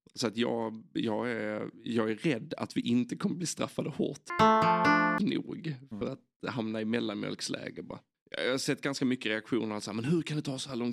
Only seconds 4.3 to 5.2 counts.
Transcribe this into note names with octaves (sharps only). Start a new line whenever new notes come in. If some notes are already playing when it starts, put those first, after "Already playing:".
Already playing: F4
A3
F3
D4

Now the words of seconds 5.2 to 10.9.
nog för mm. att hamna i mellanmjölksläge. Bara. Jag har sett ganska mycket reaktioner, alltså, men hur kan det ta så här lång